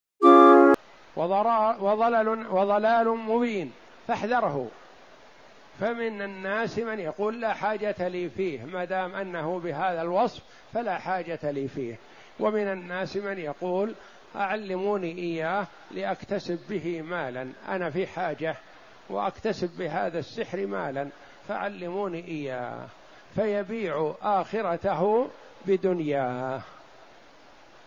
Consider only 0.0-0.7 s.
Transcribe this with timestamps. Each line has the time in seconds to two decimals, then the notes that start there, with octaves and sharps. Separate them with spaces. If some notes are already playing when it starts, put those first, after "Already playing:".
0.21 C#4 F4 G#4 D6